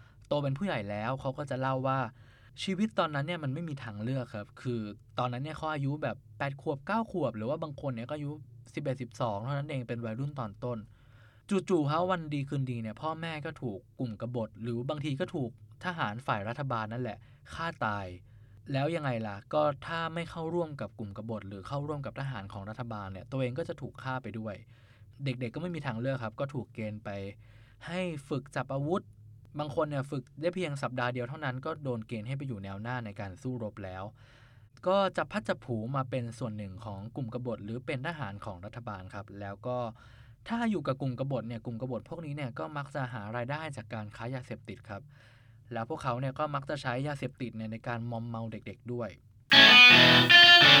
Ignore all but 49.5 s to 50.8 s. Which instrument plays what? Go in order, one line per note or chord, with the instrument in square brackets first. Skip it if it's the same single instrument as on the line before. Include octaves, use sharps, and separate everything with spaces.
[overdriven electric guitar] A3 C#4
B3
B2 E3
F4
F4
D3 C#4